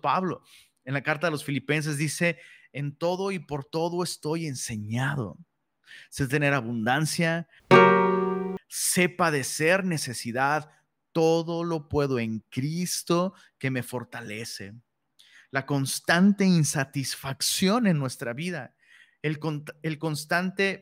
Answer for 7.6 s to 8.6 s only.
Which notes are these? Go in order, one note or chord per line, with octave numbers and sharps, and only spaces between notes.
F#3 G4 A#4